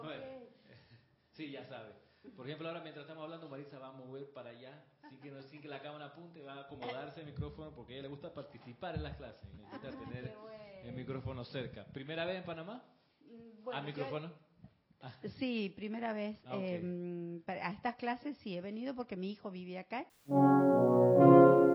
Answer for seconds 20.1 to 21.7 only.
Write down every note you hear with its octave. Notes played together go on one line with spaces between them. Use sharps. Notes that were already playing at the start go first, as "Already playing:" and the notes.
C#3 F#3 C#4
B2 F#3
C#3 F3 F4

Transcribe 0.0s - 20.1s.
Bueno, sí, ya sabe. Por ejemplo, ahora mientras estamos hablando, Marisa va a mover para allá, sin que, no, sin que la cámara apunte, va a acomodarse el micrófono porque a ella le gusta participar en las clases necesita Ah, tener bueno. el micrófono cerca. ¿Primera vez en Panamá? Mm, bueno, ¿Al micrófono? Sí, primera vez. Ah, eh, para- a estas clases sí he venido porque mi hijo vive acá.